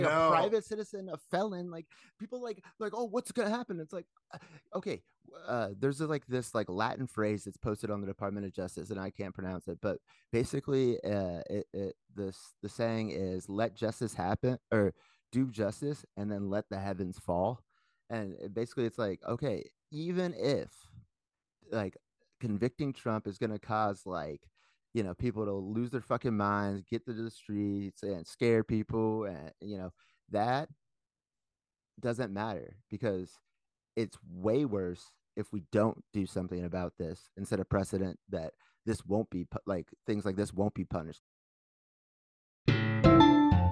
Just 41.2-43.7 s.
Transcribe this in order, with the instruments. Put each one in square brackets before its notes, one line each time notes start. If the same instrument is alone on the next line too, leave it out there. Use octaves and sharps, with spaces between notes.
[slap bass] A2 C#3
[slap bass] F#1 C2 D#3 [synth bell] E4 C5
[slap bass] D4 [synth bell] A5
[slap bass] F2